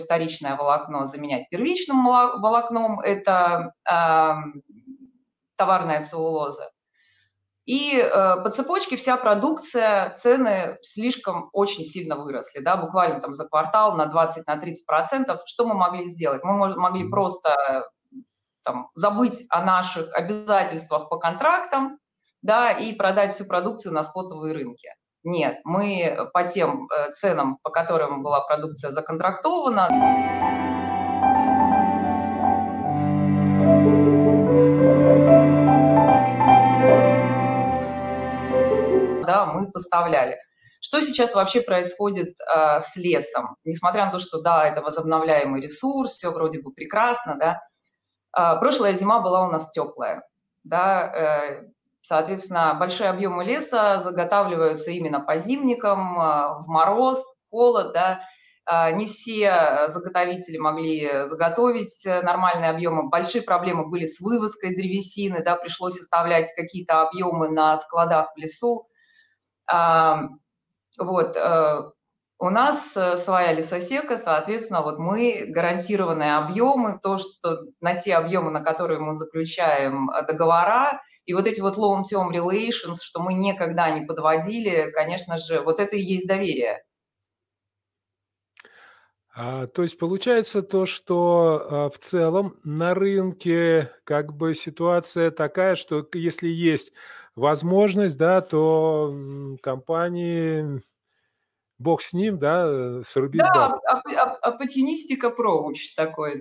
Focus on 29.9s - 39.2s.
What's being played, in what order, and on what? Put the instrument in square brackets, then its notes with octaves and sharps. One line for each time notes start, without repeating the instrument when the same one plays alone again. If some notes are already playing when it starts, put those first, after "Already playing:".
Already playing: [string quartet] F#2 F#3 C4 E4 G4 [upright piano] F#5 G5
[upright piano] G5
A5
[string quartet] F#2 F#3 A3 D4 [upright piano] G5
[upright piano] A5
G5
A5
G5
F#5
F#5
G5
[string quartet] G2 D3 G3 [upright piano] F#5
[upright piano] D5
E5
A4
A4
A4
[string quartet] F#2 D3 F#3 [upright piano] B4
[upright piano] C5
D5
C5
D5
E5
G5
A5
[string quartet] B2 F#3 C4 E4 [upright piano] G5
[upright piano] A5
G5
C5
D5
[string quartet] E2 C3 G3 C4 G4
[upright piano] C5
A4
F#4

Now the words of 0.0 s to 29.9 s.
вторичное волокно заменять первичным волокном, это э, товарная целлулоза. И э, по цепочке вся продукция, цены слишком очень сильно выросли, да, буквально там за квартал на 20-30%. На Что мы могли сделать? Мы могли просто там, забыть о наших обязательствах по контрактам, да, и продать всю продукцию на спотовые рынки. Нет, мы по тем э, ценам, по которым была продукция законтрактована,